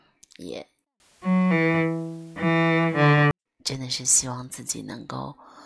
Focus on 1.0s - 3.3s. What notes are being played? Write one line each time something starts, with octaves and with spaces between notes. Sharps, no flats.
F#3
E3
E3
D3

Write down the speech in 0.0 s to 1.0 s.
也